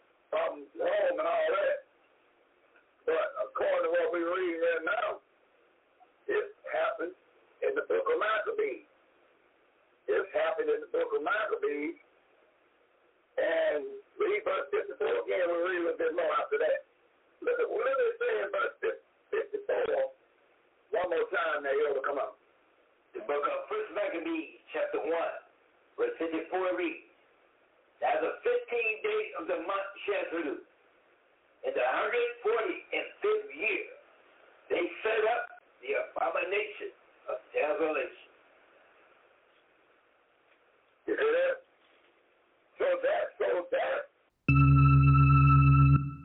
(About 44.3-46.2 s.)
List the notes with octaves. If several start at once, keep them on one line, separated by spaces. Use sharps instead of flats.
D2 C#3 E6